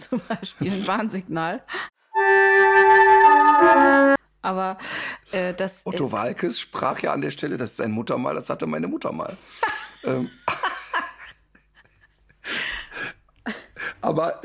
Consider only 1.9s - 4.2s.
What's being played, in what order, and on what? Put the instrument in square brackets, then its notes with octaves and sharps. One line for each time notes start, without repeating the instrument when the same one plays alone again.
[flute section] G4 [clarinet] A5
[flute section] D4 D#6
E4 F4 C#5
C#4